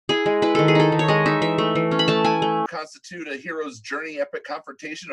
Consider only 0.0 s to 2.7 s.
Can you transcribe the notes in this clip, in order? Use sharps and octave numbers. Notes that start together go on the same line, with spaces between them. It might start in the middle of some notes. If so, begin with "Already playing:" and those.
E4 G#4
G#3
E4 B4
D#3 A4
G#4
D#4 A4
D#3
C#5
G#3 D#5
D#4 E5
E3 E5
A3
E3
C#4
B5
A3 A5
E4 G#5
A3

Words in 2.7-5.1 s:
constitute a hero's journey, epic confrontation,